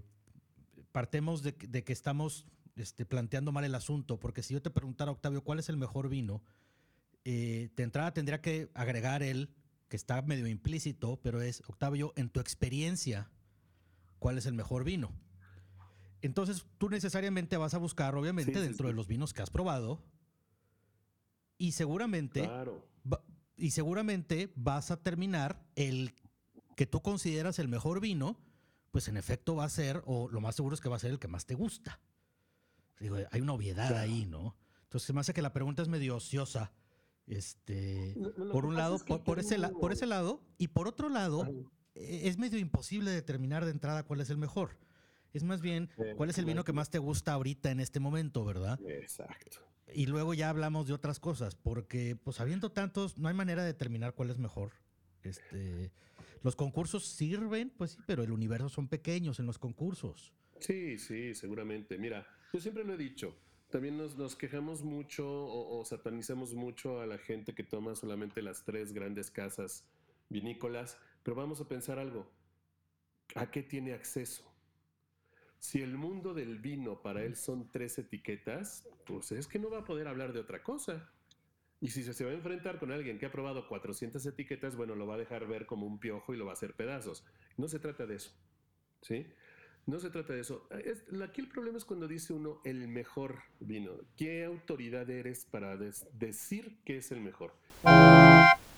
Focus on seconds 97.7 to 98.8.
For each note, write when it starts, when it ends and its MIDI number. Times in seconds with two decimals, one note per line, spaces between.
97.86 98.41 37
97.86 98.41 49
97.86 98.41 52
97.86 98.52 77
97.86 98.52 79
97.86 98.52 84